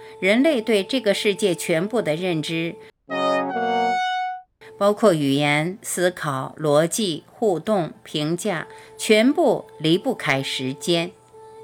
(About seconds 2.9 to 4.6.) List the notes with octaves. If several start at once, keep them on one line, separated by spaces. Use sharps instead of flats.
C#3 F#3 C#4 D#5
B2 F#3 A#3 F#5